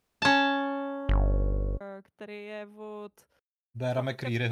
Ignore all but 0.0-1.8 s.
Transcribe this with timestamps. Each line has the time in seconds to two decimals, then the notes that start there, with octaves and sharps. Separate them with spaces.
0.22 C#4 A5
1.09 G1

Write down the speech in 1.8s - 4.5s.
který je od Béra chlapíka, McCrearyho.